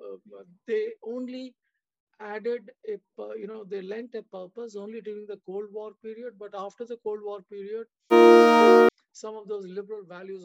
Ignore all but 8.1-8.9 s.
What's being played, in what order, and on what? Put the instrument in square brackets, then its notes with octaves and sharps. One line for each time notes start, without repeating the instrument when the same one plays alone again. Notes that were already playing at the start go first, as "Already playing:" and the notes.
Already playing: [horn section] A#3 D#4 A#4 [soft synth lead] F4
[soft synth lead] G#4
F#4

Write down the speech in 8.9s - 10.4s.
some of those liberal values